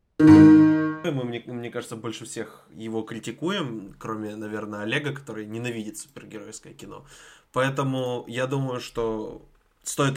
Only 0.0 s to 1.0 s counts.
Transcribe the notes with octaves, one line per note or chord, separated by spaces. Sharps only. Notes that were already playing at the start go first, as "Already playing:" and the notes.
D#3
G#2
D#3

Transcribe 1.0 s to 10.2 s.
и мы, мне, мне кажется, больше всех его критикуем, кроме, наверное, Олега, который ненавидит супергеройское кино. Поэтому я думаю, что стоит